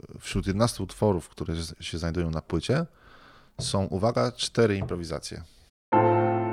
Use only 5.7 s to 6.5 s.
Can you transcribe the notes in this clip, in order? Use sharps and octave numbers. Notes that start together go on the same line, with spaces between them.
A2 A3 C4 F4 A4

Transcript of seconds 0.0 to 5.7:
wśród 11 utworów, które się znajdują na płycie, są, uwaga, cztery improwizacje.